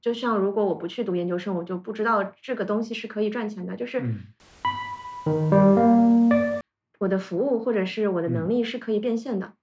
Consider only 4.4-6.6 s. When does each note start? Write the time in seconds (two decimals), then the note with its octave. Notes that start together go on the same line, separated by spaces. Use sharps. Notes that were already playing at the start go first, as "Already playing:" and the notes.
4.65 B5
5.26 D#3
5.52 G3
5.77 A#3
6.31 D5